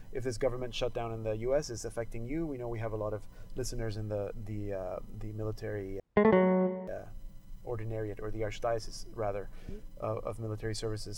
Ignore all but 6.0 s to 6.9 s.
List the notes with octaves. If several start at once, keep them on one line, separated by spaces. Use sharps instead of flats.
G#3
A3
F#3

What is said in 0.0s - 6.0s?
If this government shutdown in the U.S. is affecting you, we know we have a lot of listeners in the, the, uh, the military.